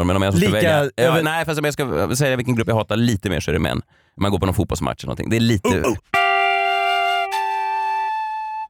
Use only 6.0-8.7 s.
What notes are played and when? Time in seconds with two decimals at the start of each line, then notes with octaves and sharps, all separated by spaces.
6.14 G4 F5
7.32 A5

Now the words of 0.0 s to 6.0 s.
Men om jag ska Lika välja... Ja, över- Nej, fast om jag ska säga vilken grupp jag hatar lite mer så är det män. Man går på någon fotbollsmatch eller någonting. Det är lite...